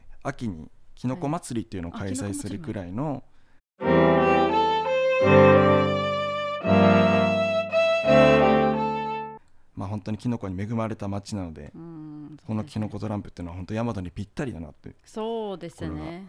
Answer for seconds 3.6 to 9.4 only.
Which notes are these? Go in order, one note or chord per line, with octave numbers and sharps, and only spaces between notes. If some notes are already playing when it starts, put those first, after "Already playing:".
E2 E3 G3 C4 A#4
G4
A4
C5
G2 D3 G3 C4
D5
G2 F3 A#3 E5
E5
D2 D3 A3 C4 E5
G4
A4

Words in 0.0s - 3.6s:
秋にきのこ祭りっていうのを開催するくらいの、